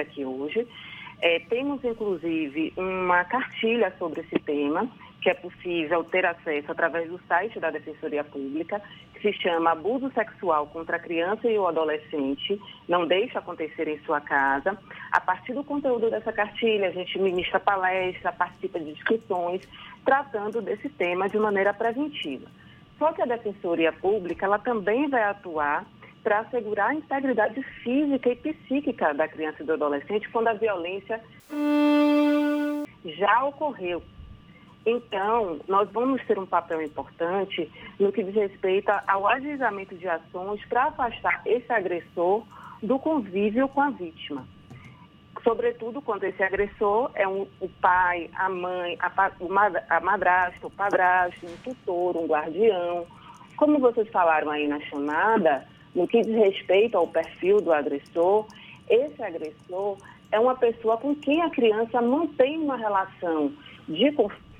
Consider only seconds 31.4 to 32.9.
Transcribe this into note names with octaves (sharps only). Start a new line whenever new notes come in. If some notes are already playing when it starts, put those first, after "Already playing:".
D4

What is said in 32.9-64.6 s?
já ocorreu. Então, nós vamos ter um papel importante no que diz respeito ao ajuizamento de ações para afastar esse agressor do convívio com a vítima. Sobretudo quando esse agressor é um, o pai, a mãe, a, a madrasta, o padrasto, um tutor, um guardião. Como vocês falaram aí na chamada, no que diz respeito ao perfil do agressor, esse agressor é uma pessoa com quem a criança mantém uma relação de